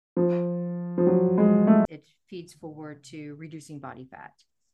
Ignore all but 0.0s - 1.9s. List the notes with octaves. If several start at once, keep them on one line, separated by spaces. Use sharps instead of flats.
F3
F3
F#3
G#3
A3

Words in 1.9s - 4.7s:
it feeds forward to reducing body fat.